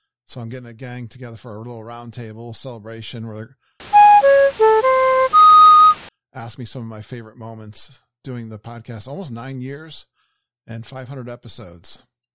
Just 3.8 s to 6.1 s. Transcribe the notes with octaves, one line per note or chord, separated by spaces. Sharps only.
G#5
C#5
A4
C5
D#6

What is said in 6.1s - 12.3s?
they ask me some of my favorite moments doing the podcast. Almost 9 years and 500 episodes.